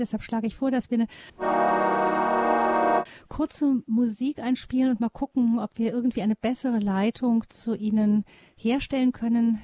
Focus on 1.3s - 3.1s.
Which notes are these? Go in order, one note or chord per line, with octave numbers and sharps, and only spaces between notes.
E3 G3 A#3 D#4 F#4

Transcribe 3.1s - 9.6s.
kurze Musik einspielen und mal gucken, ob wir irgendwie eine bessere Leitung zu Ihnen herstellen können.